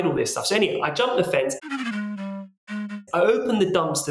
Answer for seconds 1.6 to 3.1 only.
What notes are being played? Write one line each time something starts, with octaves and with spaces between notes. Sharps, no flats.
D#4
C#4
C4
A#3
G#3
G3
G#3
G#3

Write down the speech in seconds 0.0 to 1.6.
all this stuff. So anyway, I jumped the fence.